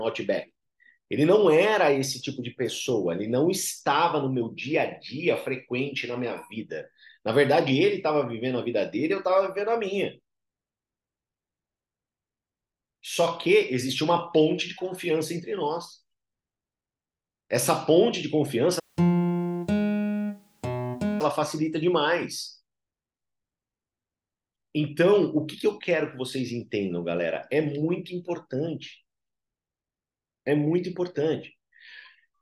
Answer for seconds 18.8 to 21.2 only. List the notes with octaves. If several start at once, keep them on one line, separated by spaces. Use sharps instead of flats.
F3
G#3
B2
G#3